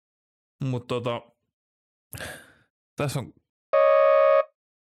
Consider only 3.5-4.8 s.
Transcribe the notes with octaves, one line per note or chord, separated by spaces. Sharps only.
C#5 D#5